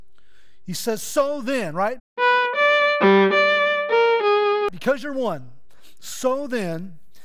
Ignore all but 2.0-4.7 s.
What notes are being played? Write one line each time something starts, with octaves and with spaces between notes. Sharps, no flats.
B4
D5
G3
D5
A#4
G#4